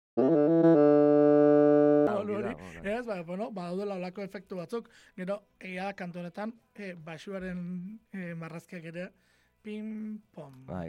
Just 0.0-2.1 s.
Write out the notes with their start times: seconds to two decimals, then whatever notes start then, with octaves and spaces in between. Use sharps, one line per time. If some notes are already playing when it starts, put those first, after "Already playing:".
0.17 A#2
0.21 C3
0.29 E3
0.35 D3
0.48 E3
0.63 E3
0.75 D3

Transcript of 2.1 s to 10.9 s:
da, balu ongi hori ez, ba, bueno, badaudela olako efektu batzuk gero, ea kantonetan e, basuaren e, marrazkiak ere pim pom, Bai.